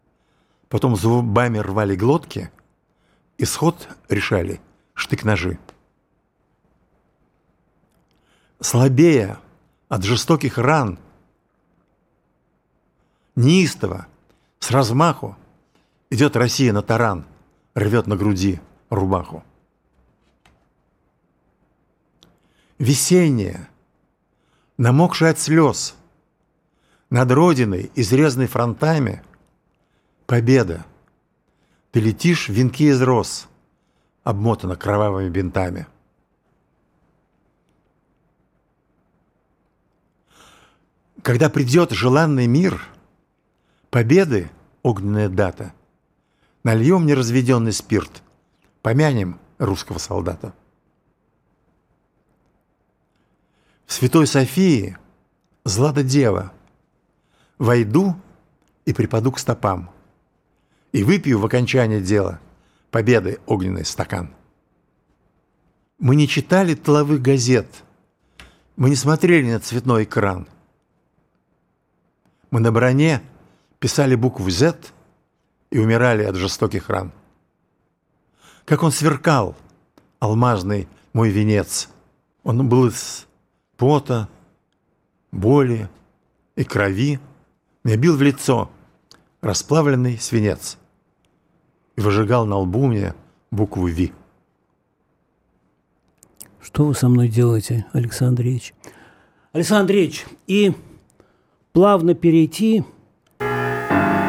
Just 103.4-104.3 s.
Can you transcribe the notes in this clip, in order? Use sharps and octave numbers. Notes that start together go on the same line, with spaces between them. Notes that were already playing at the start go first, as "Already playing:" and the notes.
Already playing: B1 B2 G#4
G1 G2 E3